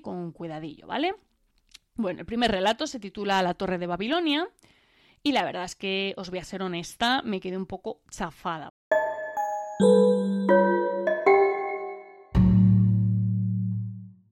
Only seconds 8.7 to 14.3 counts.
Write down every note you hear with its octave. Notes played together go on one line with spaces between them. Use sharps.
D#5 A5
G#5
G3 A4 B4
F4 C#5
D#5
G4 F#5 G5
A2 F#3